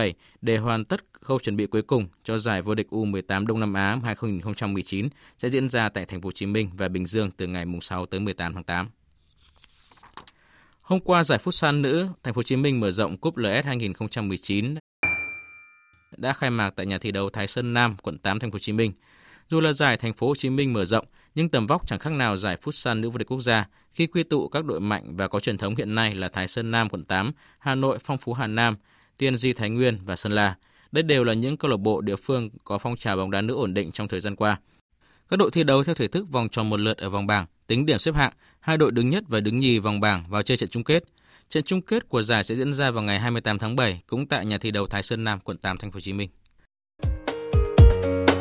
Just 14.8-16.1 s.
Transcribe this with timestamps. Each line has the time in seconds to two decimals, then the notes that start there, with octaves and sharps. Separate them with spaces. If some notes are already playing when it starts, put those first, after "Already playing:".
15.03 D7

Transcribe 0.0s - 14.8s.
7 để hoàn tất khâu chuẩn bị cuối cùng cho giải vô địch U18 Đông Nam Á 2019 sẽ diễn ra tại thành phố Hồ Chí Minh và Bình Dương từ ngày 6 tới 18 tháng 8. Hôm qua giải Futsal nữ Thành phố Hồ Chí Minh mở rộng cúp LS 2019